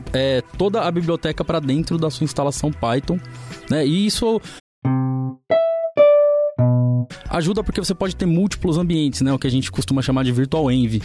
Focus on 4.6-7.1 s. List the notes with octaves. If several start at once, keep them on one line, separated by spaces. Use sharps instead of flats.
C3
E5
D5
B2